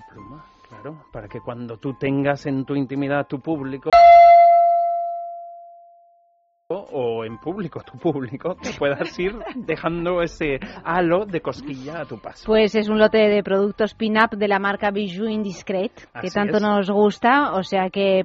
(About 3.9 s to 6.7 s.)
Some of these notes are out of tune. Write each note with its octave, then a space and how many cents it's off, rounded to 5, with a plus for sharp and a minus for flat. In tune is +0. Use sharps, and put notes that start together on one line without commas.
F5 -25 E6 +0